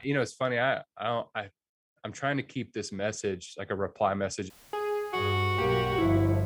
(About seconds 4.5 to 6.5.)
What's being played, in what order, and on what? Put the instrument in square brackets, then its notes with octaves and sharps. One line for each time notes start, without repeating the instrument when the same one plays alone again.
[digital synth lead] G#4
[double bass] G2 [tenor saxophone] F#4
[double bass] B1 A#3 [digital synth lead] G4
[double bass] G1 F3 [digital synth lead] E4